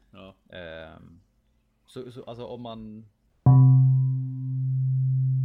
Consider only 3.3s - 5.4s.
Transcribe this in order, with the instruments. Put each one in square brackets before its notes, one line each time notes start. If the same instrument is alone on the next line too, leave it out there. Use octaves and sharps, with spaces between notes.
[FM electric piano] C3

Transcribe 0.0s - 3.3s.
Ja. Eh, så, så alltså om man